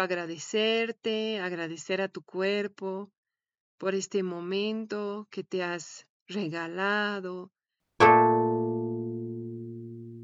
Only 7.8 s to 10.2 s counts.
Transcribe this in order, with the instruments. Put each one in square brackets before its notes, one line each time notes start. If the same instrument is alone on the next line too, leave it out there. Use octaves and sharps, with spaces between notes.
[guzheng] A#2 A3 A4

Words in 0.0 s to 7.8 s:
a agradecerte, agradecer a tu cuerpo por este momento que te has regalado,